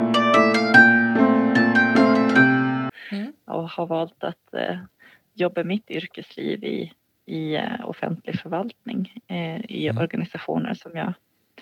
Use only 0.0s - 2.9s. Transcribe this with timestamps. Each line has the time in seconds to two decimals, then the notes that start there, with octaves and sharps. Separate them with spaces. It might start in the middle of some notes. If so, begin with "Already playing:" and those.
Already playing: A#2 A3 E4
0.14 D5
0.34 A3 E4 E5
0.54 F5
0.74 A#2 G5
1.15 A3 C4
1.55 A#2 A5
1.75 G5
1.95 A3 C4 F5
2.15 E5
2.29 F5
2.35 C3 G5